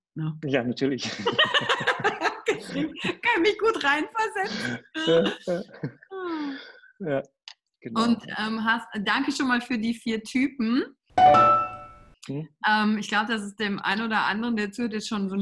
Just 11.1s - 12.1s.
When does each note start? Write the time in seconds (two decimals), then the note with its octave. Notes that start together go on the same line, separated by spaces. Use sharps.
11.18 F#5
11.26 D5
11.34 E6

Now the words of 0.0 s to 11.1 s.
Ne? Ja, natürlich. kann mich gut reinversetzen. ja. ja. Genau. Und ähm, hast, danke schon mal für die vier Typen.